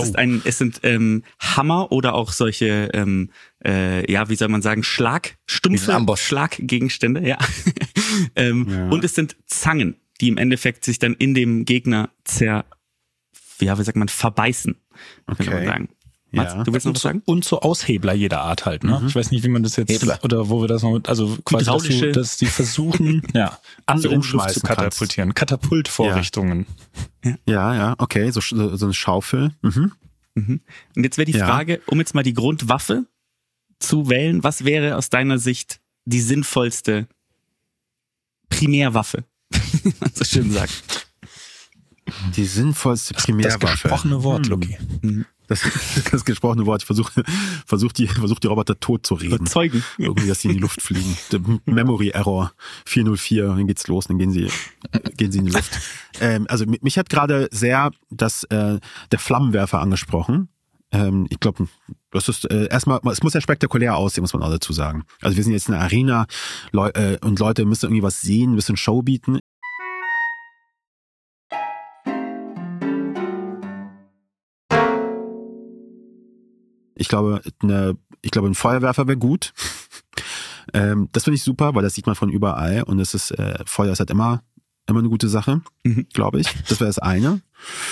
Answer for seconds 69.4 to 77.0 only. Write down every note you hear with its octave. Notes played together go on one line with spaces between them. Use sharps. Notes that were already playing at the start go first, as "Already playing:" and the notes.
B5
F#4
A#5
E5 G5 G#5 A#5
A3 C4 D#4 G4 E5 F5
F3
E3 G3 C#4 D4 G4 A4
A2 G3 F4 F#4 F#5
G2
F#3 A3 A#3 C4